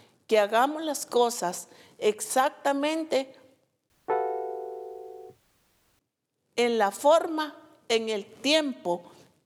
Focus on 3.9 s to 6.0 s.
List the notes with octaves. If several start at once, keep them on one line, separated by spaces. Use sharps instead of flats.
F#4 G4 A4 B4 F5 F#5